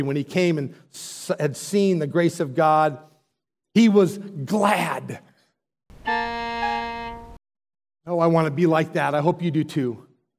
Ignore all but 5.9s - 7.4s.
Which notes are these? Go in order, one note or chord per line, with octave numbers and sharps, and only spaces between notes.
A#3 A5
G#5